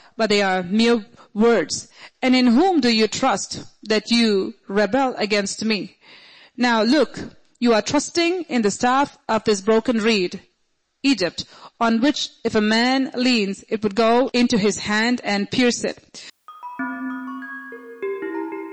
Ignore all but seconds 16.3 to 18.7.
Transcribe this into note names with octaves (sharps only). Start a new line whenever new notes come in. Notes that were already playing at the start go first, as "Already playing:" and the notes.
D#6
B5
C4
D#6
C#6
G#6
A#4
G4
E4
A#5
G4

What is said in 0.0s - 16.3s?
but they are mere words. And in whom do you trust that you rebel against me? Now look, you are trusting in the staff of this broken reed, Egypt, on which if a man leans, it would go into his hand and pierce it.